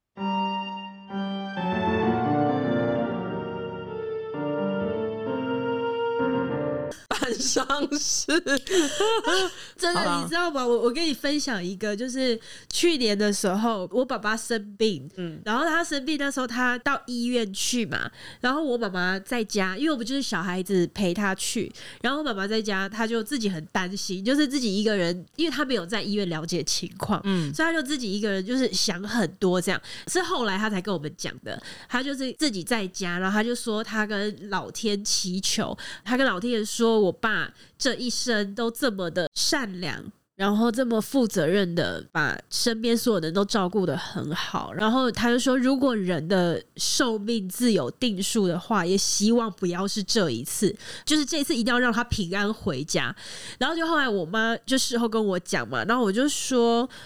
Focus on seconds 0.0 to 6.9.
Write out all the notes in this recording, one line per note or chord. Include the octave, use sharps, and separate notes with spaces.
G3 A#5
G3 G5
F#3 A5
A2 A3
A2 A3
A#2 A#3 F#5
D3 D4
C3 C4 D5
A#2 A#3
A#2 A#3
A#2 A#3 A#4
G4
F#3 F#4
D#3 D#4
A4
D3 D4 A#4
G3
A2 A3 A4
C3 C4 A#4
C3 C4
C3 C4
D3 D4